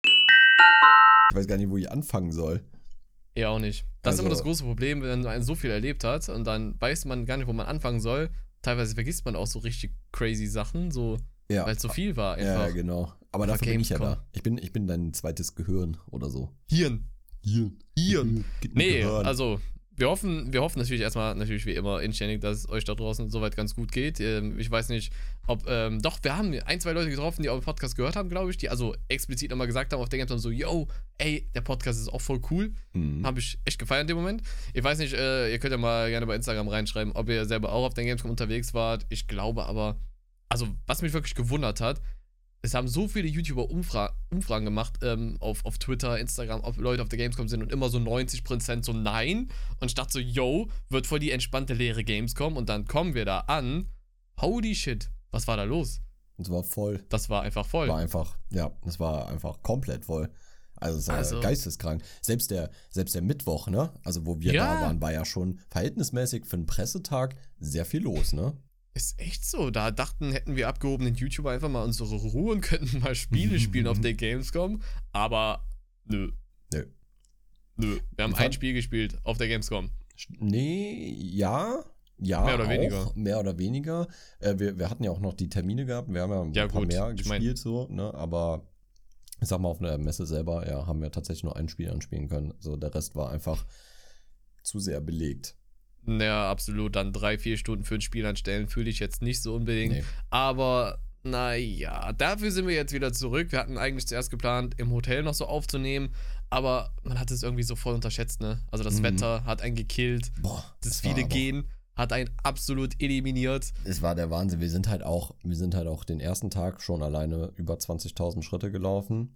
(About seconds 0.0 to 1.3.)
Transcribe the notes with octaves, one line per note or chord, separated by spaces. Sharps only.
E7 F#7
G6 A#6 B6
A5 F6 F#6 A#6 F7
C6 E6 F#6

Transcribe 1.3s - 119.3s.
Ich weiß gar nicht, wo ich anfangen soll. Ja, auch nicht. Das ist immer Also- das große Problem, wenn man so viel erlebt hat und dann weiß man gar nicht, wo man anfangen soll. Teilweise vergisst man auch so richtig crazy Sachen, so, Ja. weil es so viel war ja, einfach. ja, genau. Aber dafür bin ich ja Gamescom. da. Ich bin, ich bin dein zweites Gehirn oder so. Hirn. Hirn. Ge- Nee, Gehirn. also wir hoffen, wir hoffen natürlich erstmal, natürlich wie immer inständig, dass es euch da draußen soweit ganz gut geht. Ähm, ich weiß nicht, ob, ähm, doch, wir haben ein, zwei Leute getroffen, die auch den Podcast gehört haben, glaube ich, die also explizit nochmal gesagt haben auf der Gamescom so, yo, ey, der Podcast ist auch voll cool. Mhm. Habe ich echt gefeiert in dem Moment. Ich weiß nicht, äh, ihr könnt ja mal gerne bei Instagram reinschreiben, ob ihr selber auch auf der Gamescom unterwegs wart. Ich glaube aber, also was mich wirklich gewundert hat, es haben so viele YouTuber Umfra Umfragen gemacht ähm, auf, auf Twitter, Instagram, ob Leute auf der Gamescom sind und immer so 90% so nein. Und ich dachte so, yo, wird voll die entspannte leere Gamescom und dann kommen wir da an. Holy shit, was war da los? Es war voll. Das war einfach voll. War einfach, ja, es war einfach komplett voll. Also es war Also- geisteskrank. Selbst der, selbst der Mittwoch, ne? Also wo wir Ja. da waren, war ja schon verhältnismäßig für einen Pressetag sehr viel los, ne? Ist echt so. Da dachten, hätten wir abgehobenen YouTuber einfach mal unsere Ruhe und könnten mal Spiele spielen auf der Gamescom. Aber nö. Nö. Nö. Wir haben ein Spiel gespielt auf der Gamescom. Nee, ja. Ja, Mehr oder auch, weniger. Mehr oder weniger. Äh, wir, wir hatten ja auch noch die Termine gehabt. Wir haben ja ein Ja, paar gut, mehr ich mein- gespielt, so, ne? Aber ich sag mal, auf der Messe selber, ja, haben wir tatsächlich nur ein Spiel anspielen können. So, der Rest war einfach zu sehr belegt. Ja, absolut. Dann drei, vier Stunden für ein Spiel anstellen, fühle ich jetzt nicht so unbedingt. Nee. Aber naja, dafür sind wir jetzt wieder zurück. Wir hatten eigentlich zuerst geplant, im Hotel noch so aufzunehmen. Aber man hat es irgendwie so voll unterschätzt, ne? Also das Mhm. Wetter hat einen gekillt. Boah, Das viele Gehen hat einen absolut eliminiert. Es war der Wahnsinn. Wir sind halt auch, wir sind halt auch den ersten Tag schon alleine über 20.000 Schritte gelaufen.